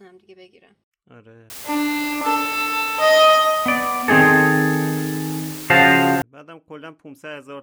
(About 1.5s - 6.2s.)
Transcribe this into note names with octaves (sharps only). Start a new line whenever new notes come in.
D4
A4
D#5
B3 D5
D#3 C4 D#4 G#4 A4
C#3 F3 F#4 C5 F5 A5